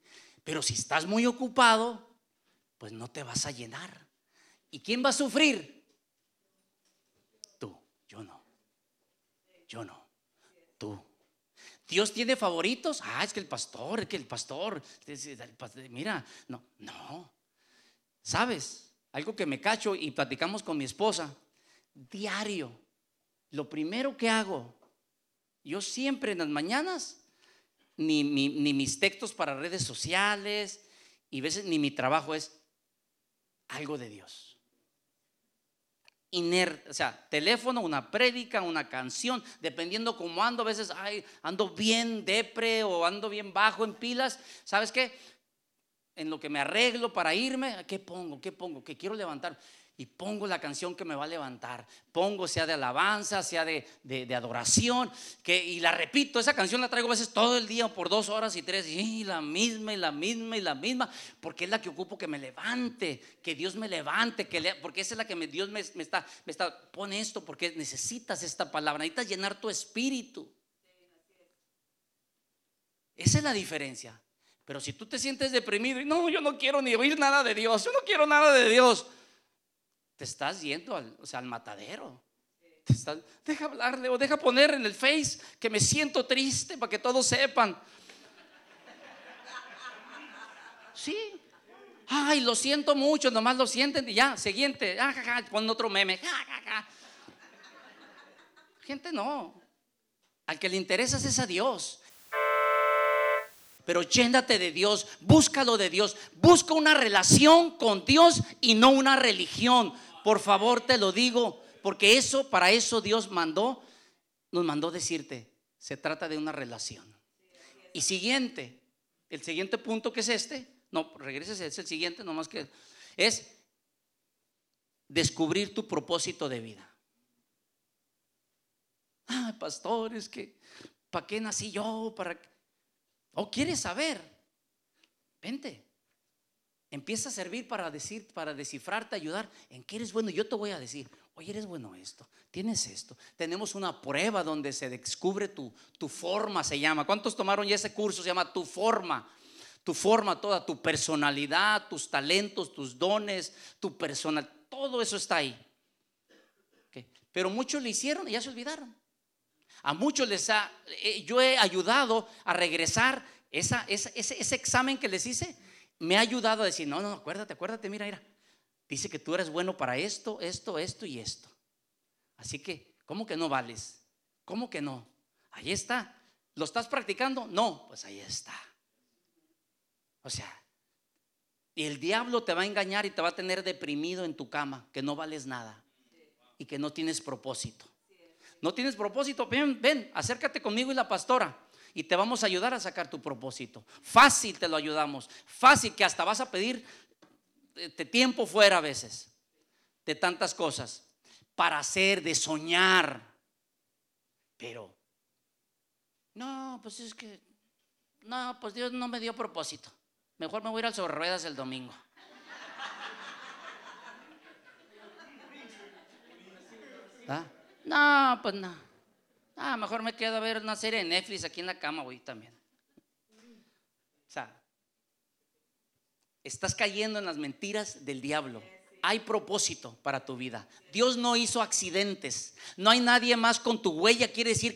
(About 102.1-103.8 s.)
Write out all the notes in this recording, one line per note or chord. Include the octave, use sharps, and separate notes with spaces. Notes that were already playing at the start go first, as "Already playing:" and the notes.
A4 C5 D5 E5 F#5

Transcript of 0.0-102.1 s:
Pero si estás muy ocupado, pues no te vas a llenar. ¿Y quién va a sufrir? Tú, yo no. Yo no. Tú. Dios tiene favoritos. Ah, es que el pastor, es que el pastor. Mira, no, no. ¿Sabes? Algo que me cacho y platicamos con mi esposa. Diario. Lo primero que hago, yo siempre en las mañanas, ni, ni mis textos para redes sociales, y veces ni mi trabajo es algo de Dios o sea, teléfono, una prédica, una canción, dependiendo cómo ando, a veces ay, ando bien depre o ando bien bajo en pilas, ¿sabes qué? En lo que me arreglo para irme, ¿qué pongo? ¿Qué pongo? ¿Qué quiero levantar? Y pongo la canción que me va a levantar. Pongo sea de alabanza, sea de, adoración, que, y la repito, esa canción la traigo a veces todo el día por dos horas y tres, y la misma y la misma y la misma, porque es la que ocupo que me levante, que Dios me levante, que porque esa es la que me, Dios me, está, me está, pone esto, porque necesitas esta palabra, necesitas llenar tu espíritu. Esa es la diferencia. Pero si tú te sientes deprimido y no, yo no quiero ni oír nada de Dios, yo no quiero nada de Dios te estás yendo al, o sea, al matadero. deja hablarle o deja poner en el face que me siento triste para que todos sepan. Sí. Ay, lo siento mucho, nomás lo sienten y ya, siguiente, ah, pon otro meme. Gente, no. Al que le interesa es a Dios,